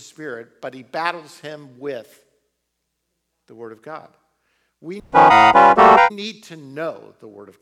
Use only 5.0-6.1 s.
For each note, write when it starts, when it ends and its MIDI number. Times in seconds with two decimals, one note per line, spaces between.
5.14 5.29 51
5.14 5.29 53
5.14 5.29 61
5.14 5.29 71
5.30 5.50 45
5.30 5.50 77
5.30 5.50 78
5.30 5.50 82
5.30 5.50 83
5.30 5.50 87
5.54 5.72 55
5.54 5.72 61
5.54 5.72 65
5.54 5.72 71
5.77 5.95 55
5.77 5.95 57
5.77 5.95 58
5.77 5.95 66
5.77 5.95 67
5.77 5.95 69
5.96 6.08 71
5.96 6.08 77
5.96 6.08 79
5.96 6.08 82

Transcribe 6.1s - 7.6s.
need to know the Word of